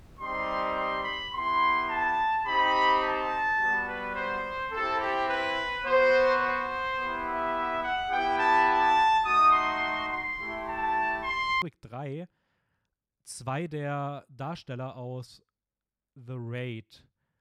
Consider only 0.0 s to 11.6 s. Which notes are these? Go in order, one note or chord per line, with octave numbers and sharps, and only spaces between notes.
G3 C4 D#4 G4 C6
C6
B5
B3 E4 G4 C6
A5
C4 D#4 G4 B5
A5
G3 B3 F#4
B4
C5
C4 E4 G4 A4
G4
B4
B3 F#4 C5
C5
B3 E4 G4
E5
F#5
B3 E4 G4 G5
A5
A5
A3 D#4 F#4 D#6
C6
C6
A3 E4 G4
A5
C6